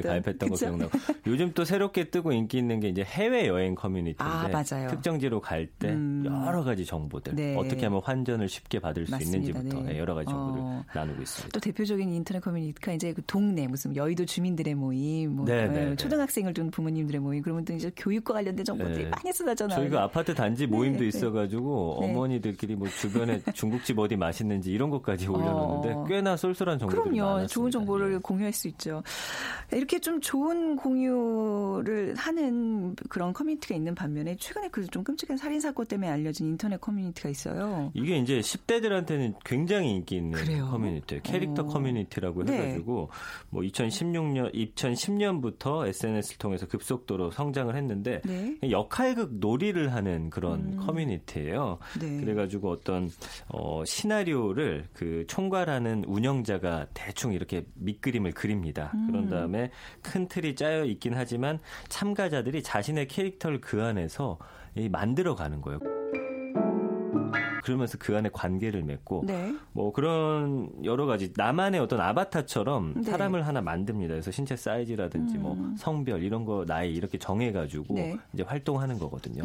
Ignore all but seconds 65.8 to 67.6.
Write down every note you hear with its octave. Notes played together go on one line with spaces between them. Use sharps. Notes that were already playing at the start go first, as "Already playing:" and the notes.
C#4 A4
C4 D7
F#3 G#3 A3 E4
A2 D3 D#6
D#6 F6 G#6 A6 B6 C#7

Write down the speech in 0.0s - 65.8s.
가입했던 그쵸? 거 기억나고. 요즘 또 새롭게 뜨고 인기 있는 게 이제 해외 여행 커뮤니티인데 아, 맞아요. 특정지로 갈때 음. 여러 가지 정보들 네. 어떻게 하면 환전을 쉽게 받을 수 맞습니다. 있는지부터 네. 여러 가지 정보를 어. 나누고 있습니다. 또 대표적인 인터넷 커뮤니티가 이제 그 동네 무슨 여의도 주민들의 모임, 뭐 네, 네, 네. 초등학생을 둔 부모님들의 모임 그러면 또 이제 교육과 관련된 정보들이 네. 많이 쏟아져나와요. 저희가 아파트 단지 모임도 네, 네. 있어가지고 어머니들끼리 뭐 주변에 중국집 어디 맛있는지 이런 것까지 올려놓는데 어. 꽤나 쏠쏠한 정보들이 그럼요. 많았습니다. 좋은 정보를 예. 공유할 수 있죠. 이렇게 좀 좋은 공유를 하는 그런 커뮤니티가 있는 반면에 최근에 그 좀 끔찍한 살인 사건 때문에 알려진 인터넷 커뮤니티가 있어요. 이게 이제 10대들한테는 굉장히 인기 있는 그래요? 커뮤니티예요. 캐릭터 어. 커뮤니티 라고 해가지고 뭐 2016년 2010년부터 SNS를 통해서 급속도로 성장을 했는데 네. 역할극 놀이를 하는 그런 음. 커뮤니티예요. 네. 그래가지고 어떤 어, 시나리오를 그 총괄하는 운영자가 대충 이렇게 밑그림을 그립니다. 음. 그런 다음에 큰 틀이 짜여 있긴 하지만 참가자들이 자신의 캐릭터를 그 안에서 이 만들어가는 거예요.